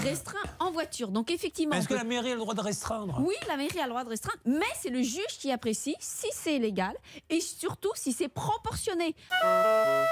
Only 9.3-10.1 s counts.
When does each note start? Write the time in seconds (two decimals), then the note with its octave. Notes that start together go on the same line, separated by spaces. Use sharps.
9.31 F#5
9.40 F#3 E5
9.62 A3
9.83 C#3